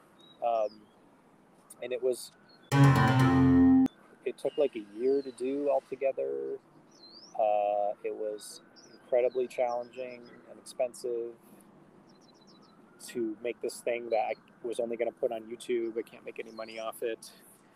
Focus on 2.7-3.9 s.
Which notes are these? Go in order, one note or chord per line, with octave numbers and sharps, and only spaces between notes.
C#3
F2
A2
C3
F2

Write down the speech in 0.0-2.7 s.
Um, and it was,